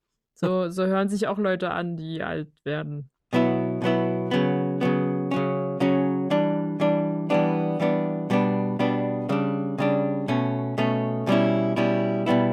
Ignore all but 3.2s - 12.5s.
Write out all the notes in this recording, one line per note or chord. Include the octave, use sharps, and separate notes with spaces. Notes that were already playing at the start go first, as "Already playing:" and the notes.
B2 F#3 B3 E4
B2 F#3 B3 E4
C#3 F#3 B3
C#3 F#3 B3
C#3 F#3 C#4
C#3 F#3 C#4
E3 G3 D4
E3 G3 D4
E3 G3 B3 D4
E3 G3 B3 D4
B2 G3 B3 D4
B2 G3 B3 D4
C#3 G3 D4
C#3 G3 D4
B2 A3 C#4
B2 A3 C#4
B2 G3 C#4 E4
B2 G3 C#4 E4
B2 G3 B3 E4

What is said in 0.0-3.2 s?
So, so hören sich auch Leute an, die alt werden.